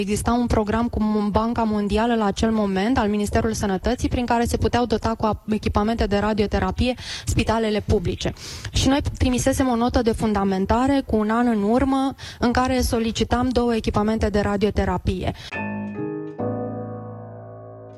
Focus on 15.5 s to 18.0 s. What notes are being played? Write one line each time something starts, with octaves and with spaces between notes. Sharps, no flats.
G#1 A5 A6 D#7 E7
D#3 G#4
A1 B3 D5